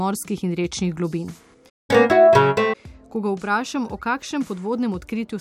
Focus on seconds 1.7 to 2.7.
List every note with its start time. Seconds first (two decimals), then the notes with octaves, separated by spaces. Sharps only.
1.90 A#3 B3 C#4
2.10 E4 F#4
2.33 C#3 F#3
2.57 A3 C4